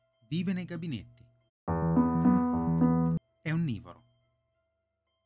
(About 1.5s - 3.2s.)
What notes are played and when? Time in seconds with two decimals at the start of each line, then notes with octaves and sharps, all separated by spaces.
1.68 E2
1.82 E3
1.96 B3
2.15 E3
2.24 F#3 B3
2.53 E2
2.67 E3
2.81 B3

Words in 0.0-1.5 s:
Vive nei gabinetti.